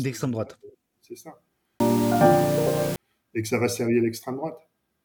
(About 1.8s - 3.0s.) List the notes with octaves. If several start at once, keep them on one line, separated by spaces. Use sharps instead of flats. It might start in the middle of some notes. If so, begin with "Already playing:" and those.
Already playing: A#2 G3 A#3 D4 A#5
F5
F2 D3 F3 C4 D5 G5
A#4
C5
D5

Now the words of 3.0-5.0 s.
Et que ça va servir l'extrême droite.